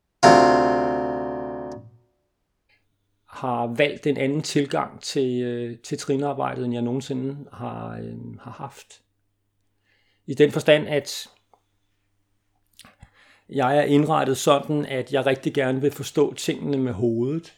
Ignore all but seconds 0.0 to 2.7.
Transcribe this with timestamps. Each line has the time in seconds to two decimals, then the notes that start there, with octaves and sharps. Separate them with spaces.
0.23 D2 C3 F4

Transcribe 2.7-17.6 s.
har valgt en anden tilgang til, øh, til trinarbejdet, end jeg nogensinde har, øh, har haft. I den forstand, at jeg er indrettet sådan, at jeg rigtig gerne vil forstå tingene med hovedet.